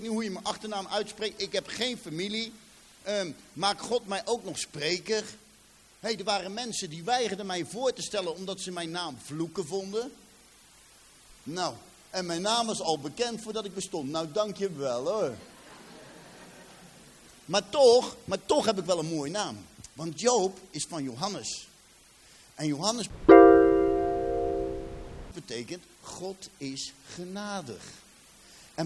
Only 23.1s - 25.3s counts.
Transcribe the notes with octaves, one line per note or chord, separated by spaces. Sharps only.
E4 G4 A#4 C5 F5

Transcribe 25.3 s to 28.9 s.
betekent God is genadig. En